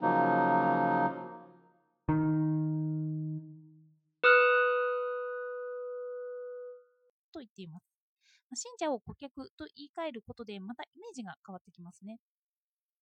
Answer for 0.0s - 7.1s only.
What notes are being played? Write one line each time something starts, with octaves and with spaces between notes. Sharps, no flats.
C#3 F3 F#3 A#3 D#4
D#3
B4 D#6 F6 F#6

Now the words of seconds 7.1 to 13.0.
と言っています。信者を顧客と言い換えることでまたイメージが変わってきますね。